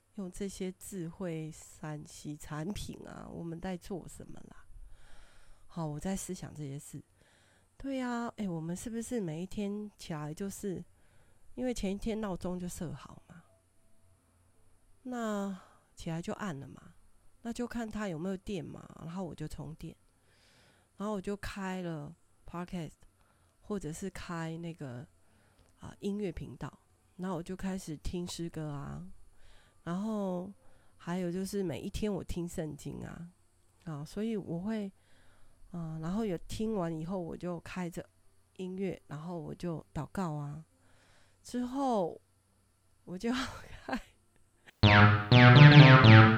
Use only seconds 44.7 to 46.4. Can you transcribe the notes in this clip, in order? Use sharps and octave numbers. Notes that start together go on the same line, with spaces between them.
G#2
B2
D3
D3
C3
A2